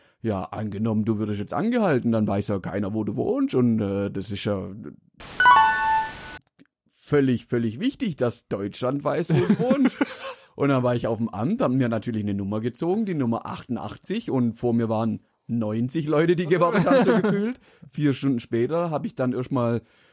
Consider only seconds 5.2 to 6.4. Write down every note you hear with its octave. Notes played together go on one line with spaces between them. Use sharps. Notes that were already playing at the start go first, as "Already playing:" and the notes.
F#6
B5
C#6
A5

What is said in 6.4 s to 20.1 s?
völlig, völlig wichtig, dass Deutschland weiß, wo du wohnst. Und dann war ich auf dem Amt, haben mir natürlich eine Nummer gezogen, die Nummer 88 und vor mir waren 90 Leute, die gewartet haben, so gefühlt. Vier Stunden später habe ich dann erstmal